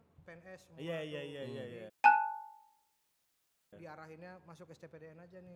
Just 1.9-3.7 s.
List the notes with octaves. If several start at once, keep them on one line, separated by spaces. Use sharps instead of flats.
G#5 A5 F#6